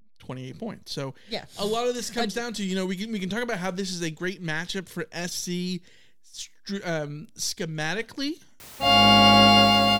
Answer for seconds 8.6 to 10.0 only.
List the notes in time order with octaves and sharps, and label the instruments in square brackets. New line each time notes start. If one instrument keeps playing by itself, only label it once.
[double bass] G#1 C#4 [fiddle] F5